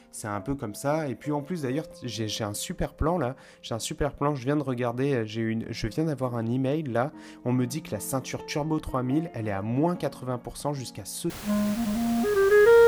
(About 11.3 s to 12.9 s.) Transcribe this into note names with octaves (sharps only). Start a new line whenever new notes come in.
G#3
A#3
G#3
A#3
G#4
G4
G#4
A#4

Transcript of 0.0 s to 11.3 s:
c'est un peu comme ça. Et puis en plus d'ailleurs, j'ai un super plan là. J'ai un super plan. Je viens de regarder. Euh, j'ai je viens d'avoir un email là. On me dit que la ceinture Turbo 3000, elle est à moins 80% jusqu'à ce